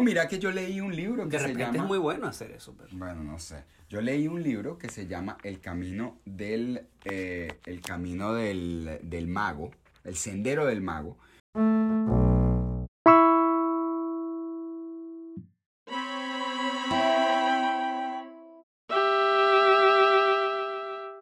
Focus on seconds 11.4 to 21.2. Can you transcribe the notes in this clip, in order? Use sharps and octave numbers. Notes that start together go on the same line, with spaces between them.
A3
B1
E4 B5 C#6 E6
C4 C#5 B5
E4 G5
G4 E5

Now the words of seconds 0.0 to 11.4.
mira que yo leí un libro que de se repente llama... es muy bueno hacer eso. Pero. Bueno, no sé. Yo leí un libro que se llama El camino del, eh, el camino del, del mago, el sendero del mago,